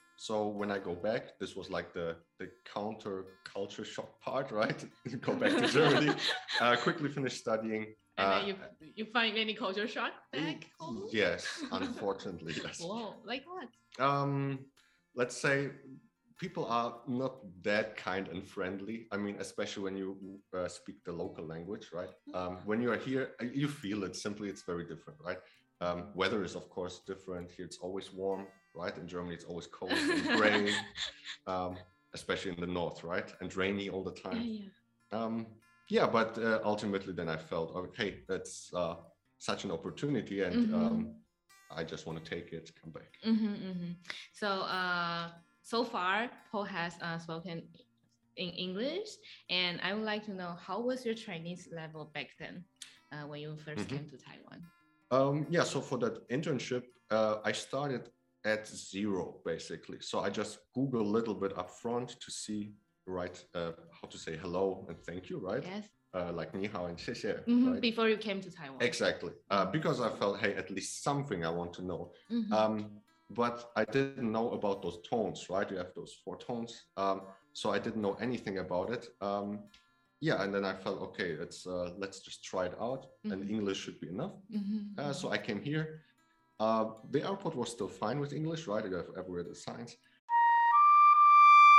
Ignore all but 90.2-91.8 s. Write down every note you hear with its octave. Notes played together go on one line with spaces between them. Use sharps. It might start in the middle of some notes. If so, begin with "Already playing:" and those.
A#5
D6
D6